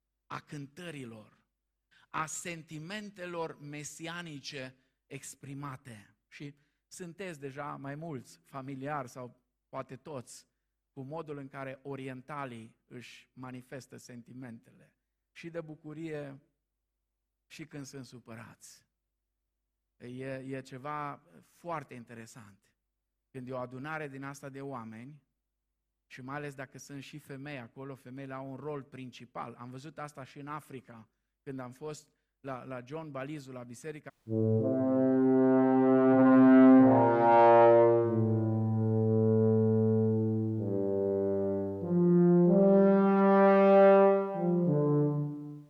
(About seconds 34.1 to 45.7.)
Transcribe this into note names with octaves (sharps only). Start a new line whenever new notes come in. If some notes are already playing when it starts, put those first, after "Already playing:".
A2
C3
C3
A#2
A2
G2
F3
G3
F3
D3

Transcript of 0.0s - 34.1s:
a cântărilor, a sentimentelor mesianice exprimate. Și sunteți deja mai mulți familiari sau poate toți cu modul în care orientalii își manifestă sentimentele și de bucurie și când sunt supărați. E, e ceva foarte interesant. Când e o adunare din asta de oameni, și mai ales dacă sunt și femei acolo, femeile au un rol principal. Am văzut asta și în Africa, când am fost la, la John Balizu, la biserică,